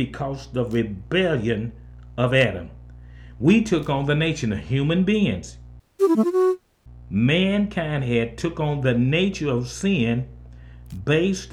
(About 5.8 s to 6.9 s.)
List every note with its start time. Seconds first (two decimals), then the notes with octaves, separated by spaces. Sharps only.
6.00 G4
6.08 E4
6.16 A3
6.24 F4
6.32 F#4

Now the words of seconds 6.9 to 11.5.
Mankind had took on the nature of sin based